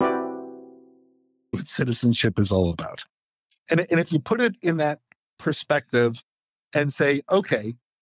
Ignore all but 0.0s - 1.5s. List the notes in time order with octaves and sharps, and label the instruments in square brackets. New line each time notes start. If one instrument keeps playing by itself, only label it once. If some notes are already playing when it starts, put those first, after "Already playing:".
[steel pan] C4 E4 F#4 G4 B4 D5